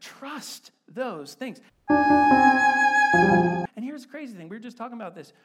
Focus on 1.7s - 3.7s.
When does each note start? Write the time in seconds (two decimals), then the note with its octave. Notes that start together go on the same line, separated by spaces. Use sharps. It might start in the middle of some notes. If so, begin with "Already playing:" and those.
1.89 D4 G#5
2.10 D4
2.31 C4
3.13 F3
3.22 G3
3.31 F3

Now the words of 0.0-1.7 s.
Trust those things.